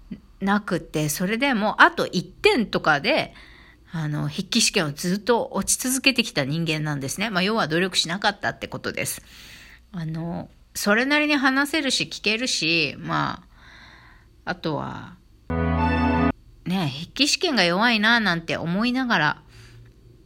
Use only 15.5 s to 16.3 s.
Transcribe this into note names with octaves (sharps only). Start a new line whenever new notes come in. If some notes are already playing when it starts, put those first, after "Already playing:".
Already playing: E2 C#3 E3 B3
A5